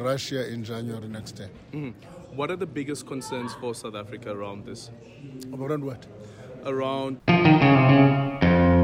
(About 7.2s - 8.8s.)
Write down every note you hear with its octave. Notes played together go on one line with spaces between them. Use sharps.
F3
D#3
C#3
C3
C#3
F2